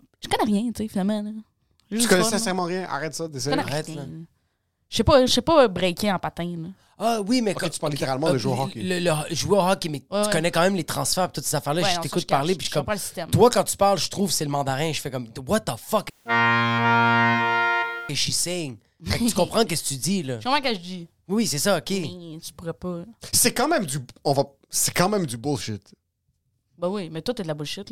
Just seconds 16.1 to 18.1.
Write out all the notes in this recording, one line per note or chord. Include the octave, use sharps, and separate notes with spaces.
A#2 A#3 F4 A#4
F4 A#4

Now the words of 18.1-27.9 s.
is she saying? Fait que tu comprends qu'est-ce que tu dis là Je comprends que je dis. oui c'est ça ok Mais tu pourrais pas. C'est quand même du. On va. C'est quand même du bullshit. Bah oui, mais toi, t'es de la bullshit.